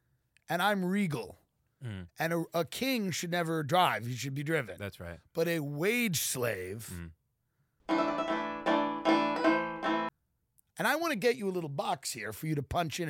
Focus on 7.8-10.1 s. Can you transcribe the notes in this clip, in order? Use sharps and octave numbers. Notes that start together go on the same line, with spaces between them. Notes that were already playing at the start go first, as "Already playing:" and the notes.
E3 A3 D4
E5
D5
E5
E3 A3 D4
E3 A3 D4 D5
E3 A3 D4
B4
E3 A3 C5
E3 A3 C4